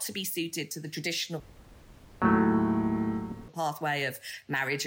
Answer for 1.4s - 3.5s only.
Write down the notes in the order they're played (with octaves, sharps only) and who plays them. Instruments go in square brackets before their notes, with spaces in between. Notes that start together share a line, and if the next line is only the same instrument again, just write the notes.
[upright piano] D#2 A2 [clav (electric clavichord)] F#3 A3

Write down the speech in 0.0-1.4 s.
to be suited to the traditional